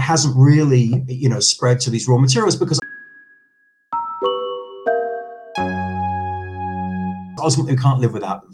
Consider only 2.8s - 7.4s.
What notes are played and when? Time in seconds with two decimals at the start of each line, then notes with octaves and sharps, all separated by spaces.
2.82 G#6
3.93 A#5 E6
4.22 G4 B4 C#6 F#7
4.86 A#4 E5 F5 G6
5.55 F#2 F#3 G#5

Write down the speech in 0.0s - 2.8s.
it hasn't really, you know, spread to these raw materials because